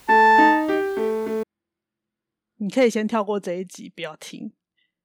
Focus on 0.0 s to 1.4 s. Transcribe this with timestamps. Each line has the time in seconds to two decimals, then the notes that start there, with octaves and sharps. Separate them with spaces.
0.09 A3 A5
0.38 D#4
0.68 G4
0.97 A3
1.26 A3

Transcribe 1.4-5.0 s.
你可以先跳过这一集，不要听，